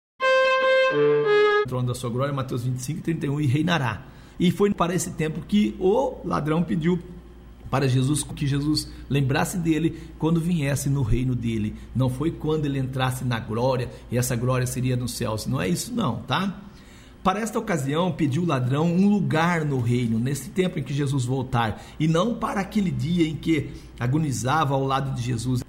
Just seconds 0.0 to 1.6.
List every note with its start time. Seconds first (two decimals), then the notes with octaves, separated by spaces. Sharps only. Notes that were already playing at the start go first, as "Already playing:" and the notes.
0.22 C5
0.61 C5
0.94 D3
1.26 G#4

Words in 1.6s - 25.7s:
trono da sua glória, Mateus 25, 31, e reinará. E foi para esse tempo que o ladrão pediu para Jesus que Jesus lembrasse dele quando viesse no reino dele. Não foi quando ele entrasse na glória e essa glória seria nos céus. Não é isso não, tá? Para esta ocasião, pediu o ladrão um lugar no reino, nesse tempo em que Jesus voltar, e não para aquele dia em que agonizava ao lado de Jesus.